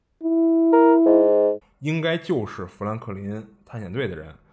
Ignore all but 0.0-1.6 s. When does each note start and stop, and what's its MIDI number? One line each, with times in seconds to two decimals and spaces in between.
0.23 1.26 64
0.73 0.94 70
1.06 1.50 44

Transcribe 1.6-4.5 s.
应该就是富兰克林探险队的人，